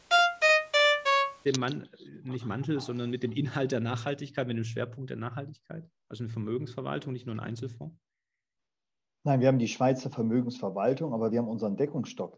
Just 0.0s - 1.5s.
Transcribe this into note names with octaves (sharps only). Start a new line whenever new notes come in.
F5
D#5
D5
C#5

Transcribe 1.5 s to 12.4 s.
dem Mann, nicht Mantel, sondern mit dem Inhalt der Nachhaltigkeit, mit dem Schwerpunkt der Nachhaltigkeit? Also eine Vermögensverwaltung, nicht nur ein Einzelfonds? Nein, wir haben die Schweizer Vermögensverwaltung, aber wir haben unseren Deckungsstock,